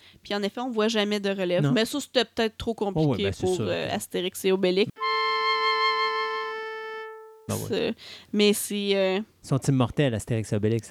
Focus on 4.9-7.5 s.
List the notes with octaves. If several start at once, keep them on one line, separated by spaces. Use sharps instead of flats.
A4 C6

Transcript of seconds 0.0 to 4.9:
Puis en effet, on voit jamais de relève. Non. Mais ça, c'était peut-être trop compliqué Oh oui, ben, pour euh, Astérix et Obélix.